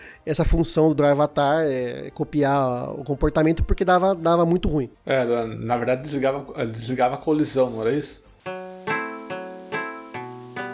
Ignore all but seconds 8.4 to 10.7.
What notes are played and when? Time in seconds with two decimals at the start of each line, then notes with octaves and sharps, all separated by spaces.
8.46 F#3
8.87 A3 C4 E4
9.30 F#3
9.72 A3 C4 E4
10.14 B2
10.56 G3 B3